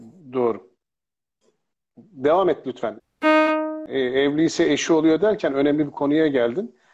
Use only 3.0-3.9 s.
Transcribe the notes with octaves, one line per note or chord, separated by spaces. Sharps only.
D#4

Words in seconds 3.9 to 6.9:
E, evliyse eşi oluyor derken önemli bir konuya geldin.